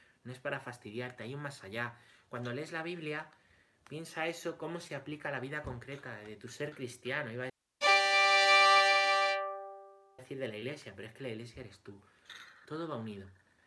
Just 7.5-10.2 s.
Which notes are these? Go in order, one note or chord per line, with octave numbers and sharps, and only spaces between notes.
G4 D5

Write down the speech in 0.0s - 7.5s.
no es para fastidiarte, hay un más allá. Cuando lees la Biblia, piensa eso, cómo se aplica a la vida concreta de tu ser cristiano, iba a